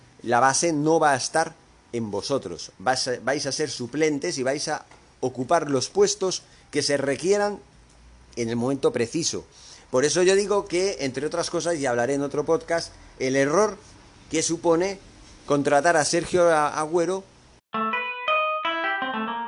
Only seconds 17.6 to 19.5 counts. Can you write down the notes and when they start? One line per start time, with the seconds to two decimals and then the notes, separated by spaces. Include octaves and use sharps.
17.74 A3
17.93 B4
18.28 D#5
18.65 E4
18.84 G4
19.02 C4
19.14 A3
19.28 A#3